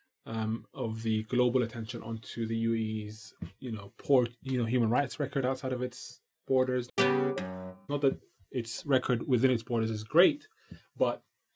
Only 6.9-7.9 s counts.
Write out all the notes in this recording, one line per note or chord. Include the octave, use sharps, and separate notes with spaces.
C#3 B3 G4
F#2